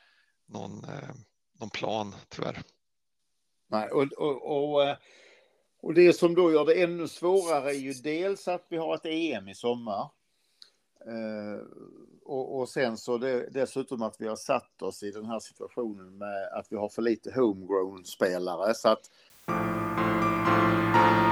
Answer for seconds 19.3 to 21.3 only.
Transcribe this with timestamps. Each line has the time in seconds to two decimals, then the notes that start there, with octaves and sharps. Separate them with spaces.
19.48 A#1 A2 F3 D6
19.97 A#1 A2 F3 C6
20.22 D6
20.45 A#1 A2 F3 C6
20.94 A#1 A2 F3 A#5